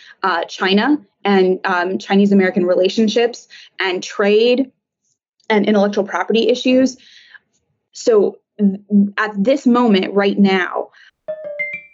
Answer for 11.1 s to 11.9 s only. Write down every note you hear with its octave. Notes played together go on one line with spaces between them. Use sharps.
D#5
D5
C7
D7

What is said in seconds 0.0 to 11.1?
uh, China and um, Chinese American relationships and trade and intellectual property issues. So, at this moment, right now,